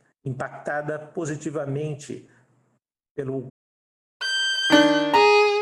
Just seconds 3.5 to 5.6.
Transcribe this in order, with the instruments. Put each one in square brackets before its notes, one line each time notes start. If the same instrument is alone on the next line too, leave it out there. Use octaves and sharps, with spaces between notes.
[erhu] G6
[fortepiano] D#3 D4
[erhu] G#4 [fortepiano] A#5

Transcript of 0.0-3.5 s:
impactada positivamente pelo